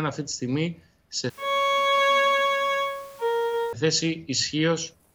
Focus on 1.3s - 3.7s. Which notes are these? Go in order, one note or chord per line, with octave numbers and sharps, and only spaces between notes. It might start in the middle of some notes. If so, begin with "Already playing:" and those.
C#5
A#4